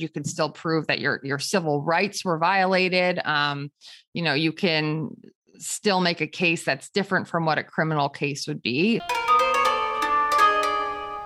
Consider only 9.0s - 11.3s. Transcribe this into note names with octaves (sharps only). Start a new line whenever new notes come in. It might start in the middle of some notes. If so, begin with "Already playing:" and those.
Already playing: F4
B4
A#4
B3
C5
C#5
A4 D5
D4
D5
G#4 D#5
D5